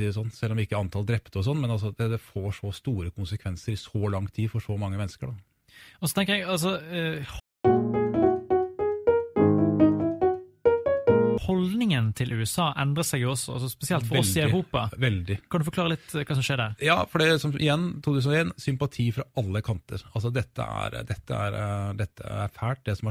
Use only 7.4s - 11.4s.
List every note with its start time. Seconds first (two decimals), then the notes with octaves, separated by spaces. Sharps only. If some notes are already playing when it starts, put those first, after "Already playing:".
7.64 A#2 G#3 F#4
7.94 G#4
8.14 E4
8.22 F#4
8.50 F#4
8.79 G#4
9.07 A#4
9.36 G#2 D#3 G#3 G#4
9.58 E4
9.80 D#4
10.00 E4
10.21 F#4
10.65 A#4
10.86 C#5
11.07 A#2 G#3 A#4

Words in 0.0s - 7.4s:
å si det sånn. Selv om ikke antall drepte og sånn, men altså det, det, får så store konsekvenser i så lang tid for så mange mennesker. da. Og så tenker jeg, altså, eh,